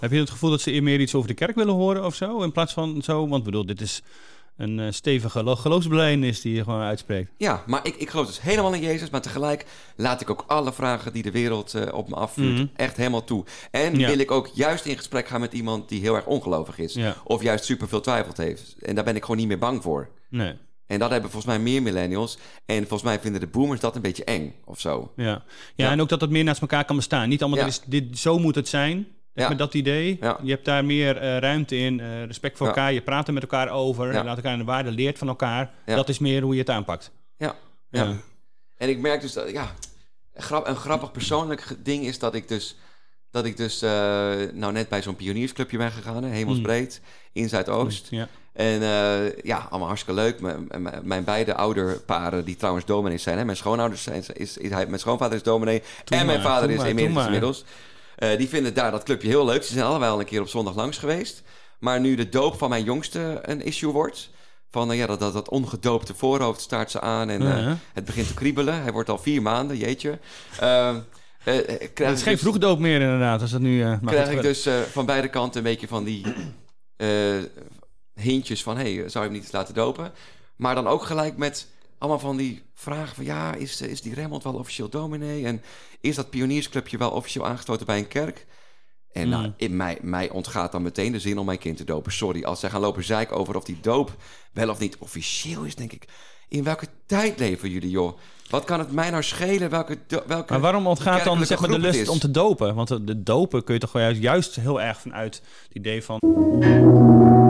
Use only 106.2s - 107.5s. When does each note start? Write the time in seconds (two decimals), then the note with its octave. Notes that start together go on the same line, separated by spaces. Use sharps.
106.23 E4
106.36 D#4
106.51 B2 C#4
106.65 B2 D#4
106.81 B2 E4
106.96 A#3 F#4
107.08 B2 E4
107.20 F#4
107.26 B2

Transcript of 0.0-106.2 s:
Heb je het gevoel dat ze meer iets over de kerk willen horen of zo? In plaats van zo? Want bedoel, dit is een uh, stevige geloofsbelijdenis die je gewoon uitspreekt. Ja, maar ik, ik geloof dus helemaal in Jezus. Maar tegelijk laat ik ook alle vragen die de wereld uh, op me afvuurt mm -hmm. echt helemaal toe. En ja. wil ik ook juist in gesprek gaan met iemand die heel erg ongelovig is. Ja. Of juist superveel twijfelt heeft. En daar ben ik gewoon niet meer bang voor. Nee. En dat hebben volgens mij meer millennials. En volgens mij vinden de boomers dat een beetje eng of zo. Ja, ja, ja. en ook dat het meer naast elkaar kan bestaan. Niet allemaal, is, dit, zo moet het zijn. Ja. Met dat idee. Je hebt daar meer uh, ruimte in, uh, respect voor elkaar. Je praat er met elkaar over. Laat elkaar in de waarde, leert van elkaar. Dat is meer hoe je het aanpakt. Ja. ja. En ik merk dus dat, ja, grap, een grappig persoonlijk ding is dat ik dus, dat ik dus uh, nou net bij zo'n pioniersclubje ben gegaan, hè, hemelsbreed, mm. in Zuidoost. Ja. En ja, allemaal hartstikke leuk. M mijn beide ouderparen, die trouwens dominees zijn, hè, mijn schoonouders zijn, is, is, mijn schoonvader is dominee Toen en mijn vader is maar, emeritus inmiddels. Uh, die vinden daar dat clubje heel leuk. Ze zijn allebei al een keer op zondag langs geweest. Maar nu de doop van mijn jongste een issue wordt... van uh, ja, dat, dat, dat ongedoopte voorhoofd staart ze aan... en uh, Uh-huh. het begint te kriebelen. Hij wordt al vier maanden, jeetje. het is geen dus, vroegdoop meer inderdaad. Als dat nu, krijg ik dus van beide kanten een beetje van die hintjes van... hé, hey, zou je hem niet eens laten dopen? Maar dan ook gelijk met allemaal van die vragen van... ja, is, is die Remmond wel officieel dominee? En is dat pioniersclubje wel officieel aangesloten bij een kerk? En Mm. nou, in mij, mij ontgaat dan meteen de zin om mijn kind te dopen. Sorry, als zij gaan lopen zeiken over of die doop wel of niet officieel is, denk ik... in welke tijd leven jullie, joh? Wat kan het mij nou schelen welke... welke Maar waarom ontgaat dan zeg maar, de lust om te dopen? Want de, de dopen kun je toch juist, juist heel erg vanuit het idee van